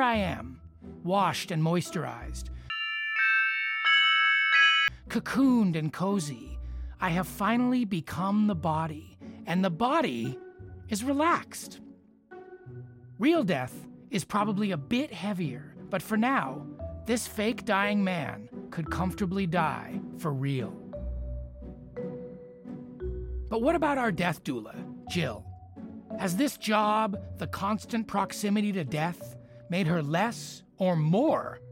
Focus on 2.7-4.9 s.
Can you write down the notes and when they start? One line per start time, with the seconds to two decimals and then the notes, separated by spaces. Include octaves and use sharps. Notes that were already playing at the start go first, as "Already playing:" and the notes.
Already playing: E6 A6 D7 F7
3.16 G6 A#6 C#7 E7
3.85 E6 G#6 C#7 F#7
4.52 G#6 B6 D#7 F#7